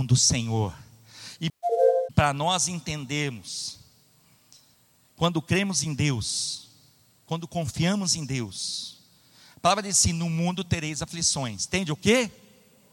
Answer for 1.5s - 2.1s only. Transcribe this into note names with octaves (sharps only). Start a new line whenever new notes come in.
F5
A#4
C5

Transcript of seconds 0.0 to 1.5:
do Senhor. E